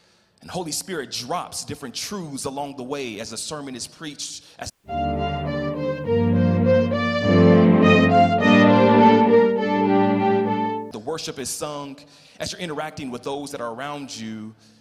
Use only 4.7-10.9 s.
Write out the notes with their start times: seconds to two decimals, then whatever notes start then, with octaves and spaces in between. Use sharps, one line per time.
4.88 D#2 D3 G3 F5
5.18 F5
5.47 D5
5.77 C5
6.06 G2 F3 A#3 A#4
6.35 C5
6.65 C5
6.94 D5
7.23 G2 F3 A3 C4
7.83 D#5
8.12 F5
8.41 A2 G3 A#3 D4 D#5
8.70 C5
9.00 A4
9.29 A#4
9.59 A2 G3 D4 A4
9.88 G4
10.18 G4
10.47 A4